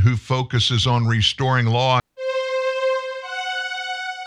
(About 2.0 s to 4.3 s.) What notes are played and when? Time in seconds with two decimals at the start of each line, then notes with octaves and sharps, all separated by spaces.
2.16 C5
3.20 F#5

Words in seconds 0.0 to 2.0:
who focuses on restoring law